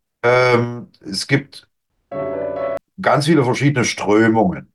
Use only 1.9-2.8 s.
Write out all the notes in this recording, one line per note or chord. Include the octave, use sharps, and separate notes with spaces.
F#2 D3 G3 C#5 E5
B4 D5
C#5 E5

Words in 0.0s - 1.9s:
Ähm, es gibt